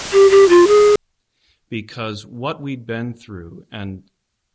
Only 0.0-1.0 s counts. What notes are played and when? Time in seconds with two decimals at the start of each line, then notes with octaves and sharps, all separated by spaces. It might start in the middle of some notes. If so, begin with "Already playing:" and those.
0.13 G4
0.31 G4
0.49 F4
0.68 G#4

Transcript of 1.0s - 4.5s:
Because what we'd been through and